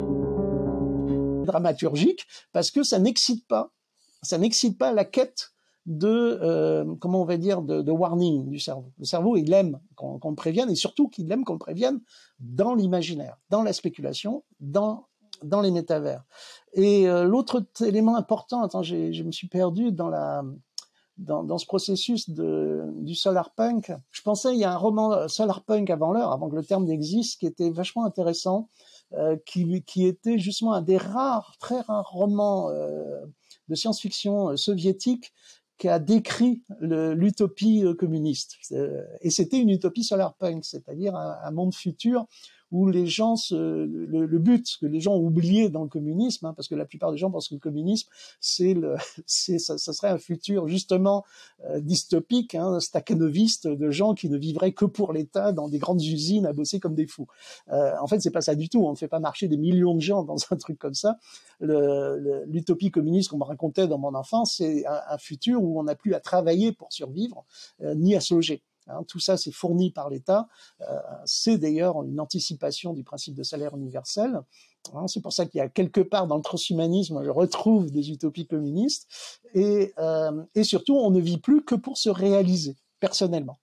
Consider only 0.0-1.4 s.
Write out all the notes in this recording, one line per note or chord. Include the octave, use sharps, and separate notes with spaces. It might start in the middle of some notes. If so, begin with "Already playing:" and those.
Already playing: C#2 G3
C#3
C#2
G3
C#3
C#2
C#3
C#2
C#3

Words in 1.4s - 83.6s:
dramaturgiques parce que ça n'excite pas, ça n'excite pas la quête de euh, comment on va dire de, warning du cerveau. Le cerveau, il aime qu'on le prévienne et surtout qu'il aime qu'on le prévienne dans l'imaginaire, dans la spéculation, dans dans les métavers. Et l'autre élément important, attends, je me suis perdu dans la dans, dans ce processus de, du solarpunk. Je pensais, il y a un roman solarpunk avant l'heure, avant que le terme n'existe, qui était vachement intéressant, euh, qui, qui était justement un des rares, très rares romans euh, de science-fiction euh, soviétique qui a décrit l'utopie euh, communiste. Euh, et c'était une utopie solarpunk, c'est-à-dire un, un, monde futur où les gens se, le, le, but que les gens ont oublié dans le communisme, hein, parce que la plupart des gens pensent que le communisme c'est le, c'est ça, ça, serait un futur justement euh, dystopique, hein, staccanoviste de gens qui ne vivraient que pour l'État dans des grandes usines à bosser comme des fous. Euh, en fait, c'est pas ça du tout. On ne fait pas marcher des millions de gens dans un truc comme ça. L'utopie communiste qu'on me racontait dans mon enfance, c'est un, un, futur où on n'a plus à travailler pour survivre euh, ni à se loger. Hein, tout ça, c'est fourni par l'État. Euh, c'est d'ailleurs une anticipation du principe de salaire universel. Hein, c'est pour ça qu'il y a quelque part dans le transhumanisme, je retrouve des utopies communistes. Et, euh, et surtout, on ne vit plus que pour se réaliser personnellement,